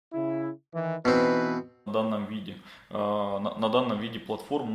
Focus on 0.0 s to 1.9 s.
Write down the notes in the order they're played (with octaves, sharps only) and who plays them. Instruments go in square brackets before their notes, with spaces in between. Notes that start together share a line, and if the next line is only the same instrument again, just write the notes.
[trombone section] C#3 E4
D#3 E3
[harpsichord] B2 C4 [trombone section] E3 D#4 B4